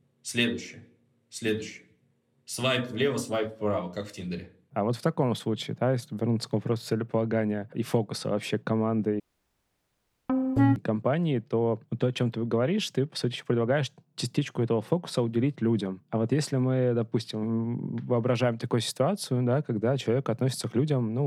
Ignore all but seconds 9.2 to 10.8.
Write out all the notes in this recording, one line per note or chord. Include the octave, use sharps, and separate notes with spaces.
C4
A#2 C#4